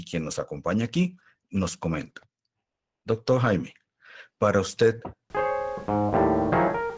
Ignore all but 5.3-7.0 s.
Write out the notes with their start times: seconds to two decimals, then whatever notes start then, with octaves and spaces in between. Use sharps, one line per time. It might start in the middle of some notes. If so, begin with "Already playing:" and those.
5.35 G#4 C5 C#5
5.88 G#2
6.13 D#2 A2 G3
6.52 D#3 F3 F#3 D#4 E4 G#4
6.74 A#4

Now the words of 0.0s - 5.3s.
quien nos acompaña aquí, nos comenta. Doctor Jaime, para usted,